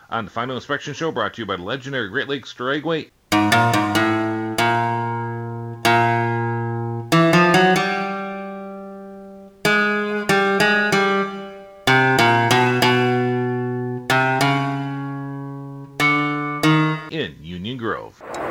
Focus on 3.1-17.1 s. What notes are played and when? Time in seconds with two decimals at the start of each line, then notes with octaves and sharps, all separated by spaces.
3.32 G#2
3.52 A#2
3.73 G#2
3.95 A2
4.58 A#2
5.85 A#2
7.12 E3
7.33 F3
7.54 F#3
7.76 G3
9.65 G#3
10.29 G3
10.60 G#3
10.92 G3
11.87 C3
12.19 A#2
12.51 B2
12.82 B2
14.10 C3
14.41 C#3
16.00 D3
16.63 D#3